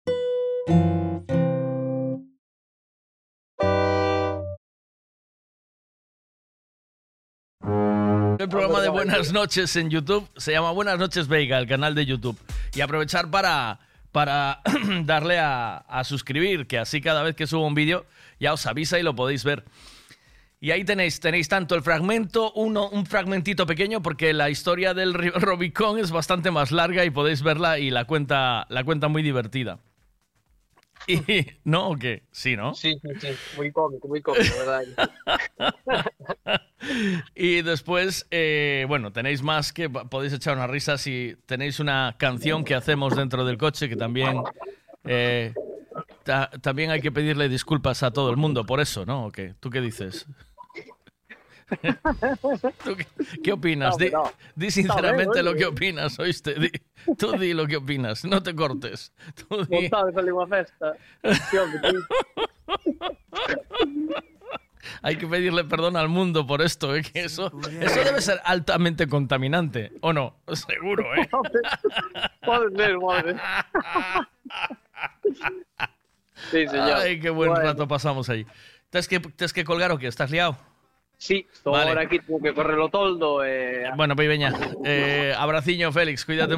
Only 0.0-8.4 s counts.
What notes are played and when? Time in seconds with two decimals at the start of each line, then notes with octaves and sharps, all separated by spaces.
0.07 B4
0.67 F#2 E3 F3 F#4 F5
1.29 C3 E3 C4
3.60 F#2 D#4 G4 B4 D5
7.64 G#2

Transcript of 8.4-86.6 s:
el programa de Buenas noches en YouTube. Se llama Buenas noches Veiga, el canal de YouTube. Y aprovechar para, para darle a, a suscribir, que así cada vez que subo un vídeo ya os avisa y lo podéis ver. Y ahí tenéis, tenéis tanto el fragmento, uno, un fragmentito pequeño, porque la historia del Rubicón es bastante más larga y podéis verla y la cuenta, la cuenta muy divertida. Y, ¿No o qué? Sí, ¿no? Sí, sí, sí, moi cómico, moi cómico, verdade. Y después, eh, bueno, tenéis más que podéis echar unas risas y tenéis una canción que hacemos dentro del coche que también eh, ta- también hay que pedirle disculpas a todo el mundo por eso, ¿no? ¿O qué? ¿Tú qué dices? ¿Tú qué, qué opinas? Di, No, no. di sinceramente lo que opinas, ¿oíste? Di- tú di lo que opinas, no te cortes. Tú di- unha festa. Hay que pedirle perdón al mundo por esto, ¿eh? que eso, eso debe ser altamente contaminante, ¿o no? Seguro, ¿eh? Puede ser, puede ser. Sí, señor. Ay, qué buen Bueno. rato pasamos ahí. ¿Tienes que, tienes que colgar o qué? ¿Estás liado? Sí, estou Vale. ahora aquí, tengo que correr o toldo e... Bueno, pues veña. Eh, abraciño, Félix, cuídate